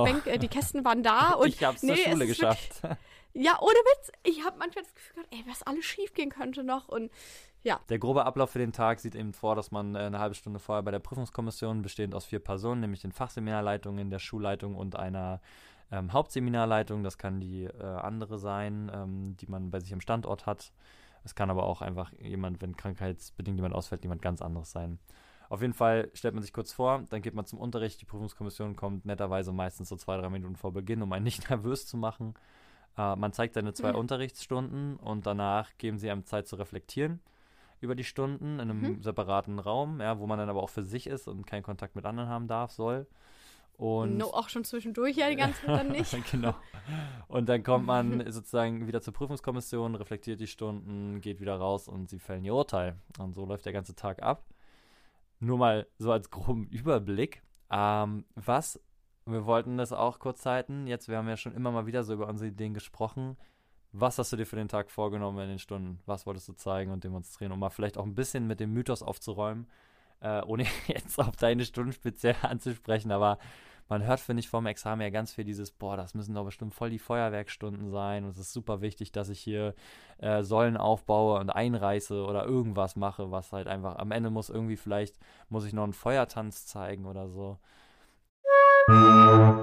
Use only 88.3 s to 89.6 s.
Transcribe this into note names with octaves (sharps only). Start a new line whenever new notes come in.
C#5
A2 D#6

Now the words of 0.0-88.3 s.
Bänk, äh, die Kästen waren da und ich hab's nee, zur Schule geschafft. Wirklich, ja, ohne Witz. Ich habe manchmal das Gefühl gehabt, ey, was alles schief gehen könnte noch und ja. Der grobe Ablauf für den Tag sieht eben vor, dass man äh, eine halbe Stunde vorher bei der Prüfungskommission, bestehend aus vier Personen, nämlich den Fachseminarleitungen, der Schulleitung und einer ähm, Hauptseminarleitung, das kann die äh, andere sein, ähm, die man bei sich am Standort hat. Es kann aber auch einfach jemand, wenn krankheitsbedingt jemand ausfällt, jemand ganz anderes sein. Auf jeden Fall stellt man sich kurz vor, dann geht man zum Unterricht, die Prüfungskommission kommt netterweise meistens so zwei, drei Minuten vor Beginn, um einen nicht nervös zu machen. Äh, man zeigt seine zwei Mhm. Unterrichtsstunden und danach geben sie einem Zeit zu reflektieren über die Stunden in einem Mhm. separaten Raum, ja, wo man dann aber auch für sich ist und keinen Kontakt mit anderen haben darf, soll. Und no, auch schon zwischendurch ja die ganze Zeit dann nicht. genau. Und dann kommt man sozusagen wieder zur Prüfungskommission, reflektiert die Stunden, geht wieder raus und sie fällen ihr Urteil. Und so läuft der ganze Tag ab. Nur mal so als groben Überblick. Ähm, was, wir wollten das auch kurz halten. Jetzt, wir haben ja schon immer mal wieder so über unsere Ideen gesprochen. Was hast du dir für den Tag vorgenommen in den Stunden? Was wolltest du zeigen und demonstrieren? Um mal vielleicht auch ein bisschen mit dem Mythos aufzuräumen, äh, ohne jetzt auf deine Stunden speziell anzusprechen, aber man hört, finde ich, vorm Examen ja ganz viel dieses, boah, das müssen doch bestimmt voll die Feuerwerkstunden sein und es ist super wichtig, dass ich hier äh, Säulen aufbaue und einreiße oder irgendwas mache, was halt einfach, am Ende muss irgendwie vielleicht, muss ich noch einen Feuertanz zeigen oder so.